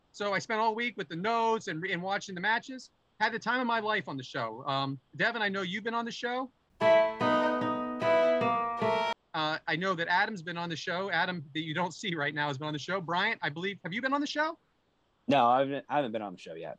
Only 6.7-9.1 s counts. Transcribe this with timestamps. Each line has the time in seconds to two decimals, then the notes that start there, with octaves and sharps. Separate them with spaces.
6.81 A3 E4
7.21 B3 D#4
7.61 D#4
8.02 B3 E4
8.41 A#3
8.81 A3 A#4